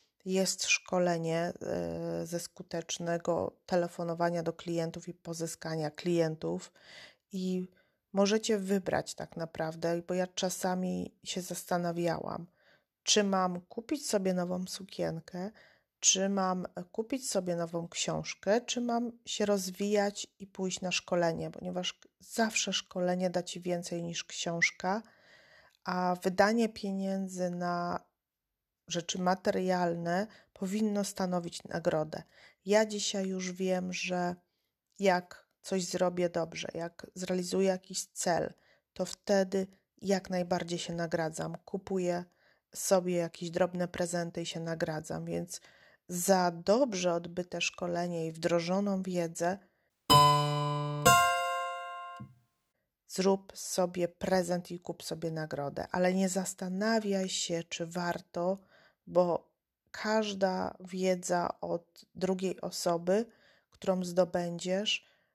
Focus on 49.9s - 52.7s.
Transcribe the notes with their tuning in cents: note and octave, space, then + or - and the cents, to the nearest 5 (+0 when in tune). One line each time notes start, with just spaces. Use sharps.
D3 +0 B5 +35
C5 +20 F5 +0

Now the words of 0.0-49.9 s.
jest szkolenie y, ze skutecznego telefonowania do klientów i pozyskania klientów. I możecie wybrać tak naprawdę, bo ja czasami się zastanawiałam, czy mam kupić sobie nową sukienkę, czy mam kupić sobie nową książkę, czy mam się rozwijać i pójść na szkolenie, ponieważ zawsze szkolenie da ci więcej niż książka, a wydanie pieniędzy na rzeczy materialne powinno stanowić nagrodę. Ja dzisiaj już wiem, że jak coś zrobię dobrze, jak zrealizuję jakiś cel, to wtedy jak najbardziej się nagradzam. Kupuję sobie jakieś drobne prezenty i się nagradzam, więc za dobrze odbyte szkolenie i wdrożoną wiedzę